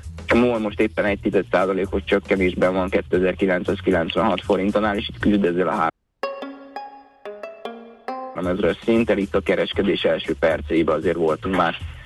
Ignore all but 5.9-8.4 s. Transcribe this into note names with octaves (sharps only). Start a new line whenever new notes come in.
C#5
C#4
G#5
G#3
E5
A#3
C4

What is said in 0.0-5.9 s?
a MOL most éppen egy 10%-os csökkenésben van 2996 forintonál, és itt küzd ezzel a